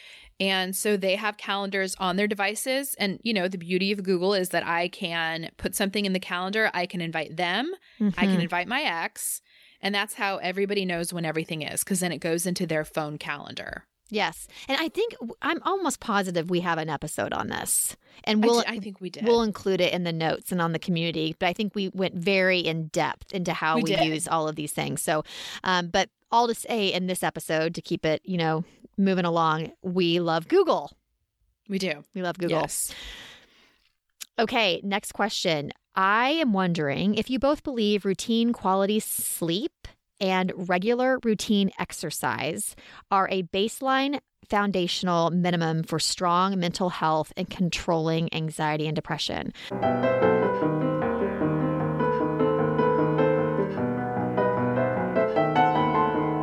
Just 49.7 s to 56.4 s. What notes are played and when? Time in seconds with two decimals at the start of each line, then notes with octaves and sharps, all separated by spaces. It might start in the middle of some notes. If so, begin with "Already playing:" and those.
Already playing: B1 B2 G3 C4
49.82 B2 E5 G5
50.02 C4 C5 E5
50.22 B1 A4 C5
50.42 G3 B4
50.62 D#3
50.81 C4
51.02 D#2
51.21 G3
51.41 D#3
51.60 C4
51.80 D#2
52.00 A3 B4
52.20 D#3
52.39 C4 A4
52.59 D#2
52.78 A3 B4
52.98 D#3
53.18 C4 A4 C5
53.39 D#2
53.58 G3
53.77 B2
53.97 B3
54.17 B1
54.37 G3 B4 D#5
54.57 B2
54.76 B3 C5 E5
54.97 B1
55.16 A3 C5 E5
55.36 D#3 E5 G5
55.55 C4 F#5 A5
55.75 D#2 G5 B5
55.94 A3 A5 C6
56.14 D#3